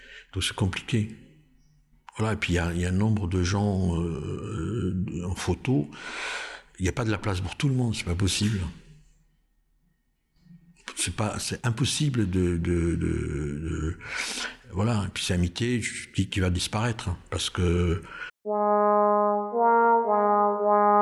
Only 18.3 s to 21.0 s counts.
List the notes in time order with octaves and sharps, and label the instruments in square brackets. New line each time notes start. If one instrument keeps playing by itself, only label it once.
[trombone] G#3
A#3
G#3
G#3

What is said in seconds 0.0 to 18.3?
Donc c'est compliqué. Voilà, et puis il y a, un nombre de gens euh, en photo. Il n'y a pas de la place pour tout le monde, c'est pas possible. C'est impossible de- voilà. Et puis c'est métier qui, qui va disparaître hein, parce que